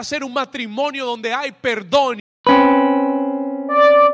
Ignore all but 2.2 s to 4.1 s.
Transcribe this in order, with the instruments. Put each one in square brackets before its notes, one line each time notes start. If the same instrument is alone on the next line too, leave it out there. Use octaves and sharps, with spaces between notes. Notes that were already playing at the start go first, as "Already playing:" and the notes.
[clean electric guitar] C4 C#4 B4
[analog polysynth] D5